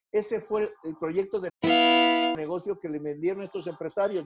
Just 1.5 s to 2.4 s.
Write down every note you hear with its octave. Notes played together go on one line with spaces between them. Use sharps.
B3 E4 F5